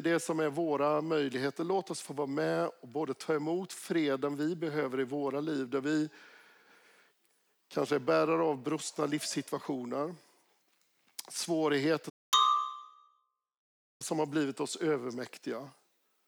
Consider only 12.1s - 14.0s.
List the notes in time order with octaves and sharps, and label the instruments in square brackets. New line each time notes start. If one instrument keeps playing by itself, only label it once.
[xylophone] C6 D6 D#6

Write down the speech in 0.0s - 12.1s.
det som är våra möjligheter, låt oss få vara med och både ta emot freden vi behöver i våra liv, där vi kanske är bärare av brustna livssituationer, svårigheter